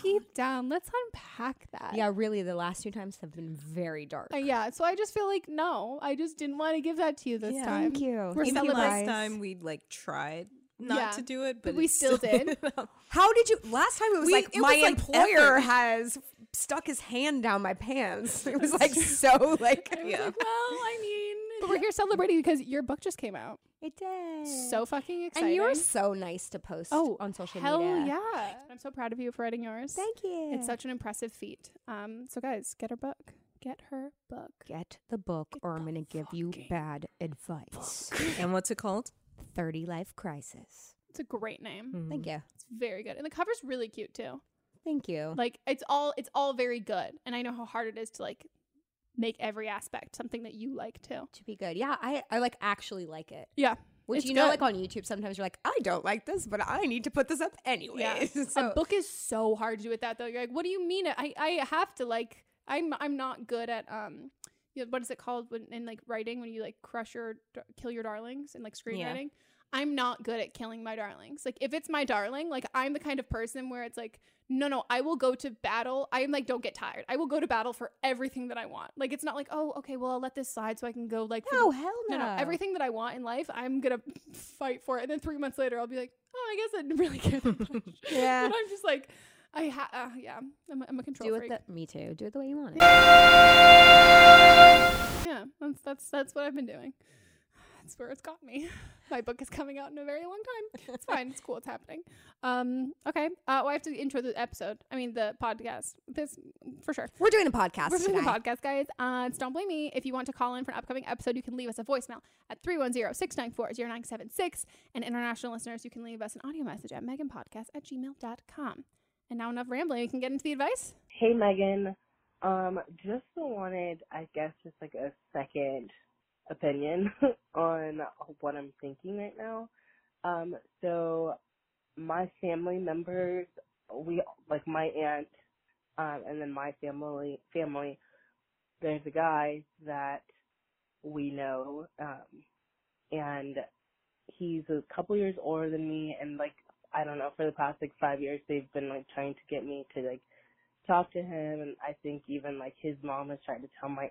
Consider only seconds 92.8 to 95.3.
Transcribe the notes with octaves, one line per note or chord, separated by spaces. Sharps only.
D#2 F3 F5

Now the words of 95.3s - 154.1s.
yeah, that's that's that's what I've been doing. That's where it's got me. My book is coming out in a very long time. It's fine. It's cool. It's happening. Um. Okay. Uh. Well, I have to intro the episode. I mean, the podcast. This for sure. We're doing a podcast We're doing today. a podcast, guys. Uh, it's Don't Blame Me. If you want to call in for an upcoming episode, you can leave us a voicemail at 310-694-0976. And international listeners, you can leave us an audio message at meghanpodcast at gmail.com. And now enough rambling. We can get into the advice. Hey Meghan, um, just wanted, I guess, just like a second opinion on what I'm thinking right now. Um, so my family members, we like my aunt, um, and then my family family. There's a guy that we know, um, and he's a couple years older than me, and like I don't know, for the past like five years, they've been like trying to get me to like talk to him and I think even like his mom has tried to tell my